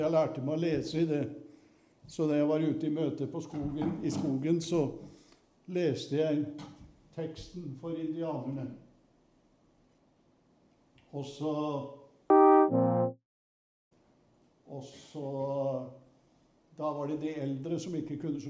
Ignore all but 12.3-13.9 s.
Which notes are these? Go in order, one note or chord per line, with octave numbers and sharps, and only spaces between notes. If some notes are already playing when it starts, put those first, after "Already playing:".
Already playing: D#4 G4
A#2 F3 C4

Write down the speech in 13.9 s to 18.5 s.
og så Da var det de eldre som ikke kunne så